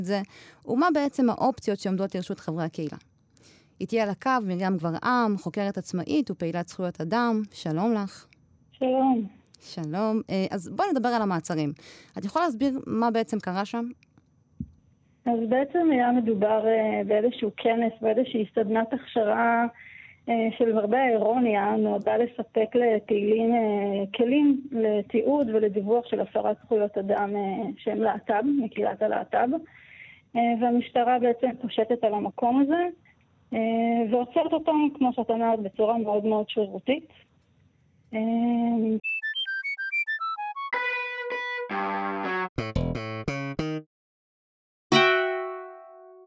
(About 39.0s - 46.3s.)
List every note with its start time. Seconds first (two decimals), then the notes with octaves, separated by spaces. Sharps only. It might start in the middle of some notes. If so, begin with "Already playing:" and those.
39.04 E7
39.23 A6
39.35 G7
39.47 G6
39.64 C#7
39.78 G6
39.92 D7
40.07 A6
40.20 E6
40.37 G#5
40.56 C#6
40.74 B4 B5
41.32 B4
41.71 G2
42.24 F#3
42.58 A2
42.75 E1
42.95 A2
43.28 C#3
43.59 D#3
44.92 F#4 E5 F#5 G5